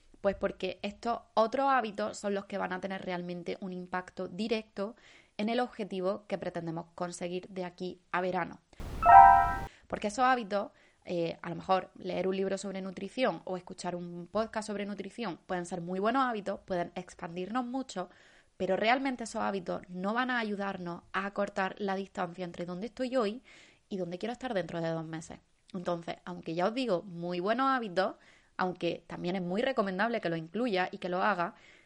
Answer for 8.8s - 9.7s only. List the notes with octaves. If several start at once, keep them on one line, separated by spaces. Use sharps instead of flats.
F5 G5 A#5 B5 E6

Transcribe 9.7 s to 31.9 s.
Porque esos hábitos, eh, a lo mejor leer un libro sobre nutrición o escuchar un podcast sobre nutrición, pueden ser muy buenos hábitos, pueden expandirnos mucho, pero realmente esos hábitos no van a ayudarnos a acortar la distancia entre donde estoy hoy y donde quiero estar dentro de dos meses. Entonces, aunque ya os digo muy buenos hábitos, aunque también es muy recomendable que lo incluya y que lo haga,